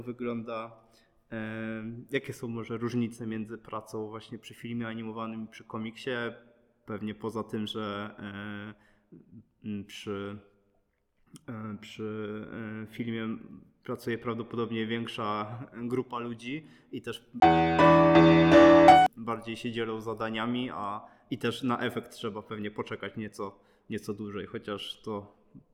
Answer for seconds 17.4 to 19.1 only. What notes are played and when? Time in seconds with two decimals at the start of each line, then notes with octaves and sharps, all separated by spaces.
17.42 E2 F#5
17.79 E3 D4 B5
18.15 E2
18.52 E3 D4
18.88 F#5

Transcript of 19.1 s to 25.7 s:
bardziej się dzielą zadaniami, a i też na efekt trzeba pewnie poczekać nieco, nieco dłużej, chociaż to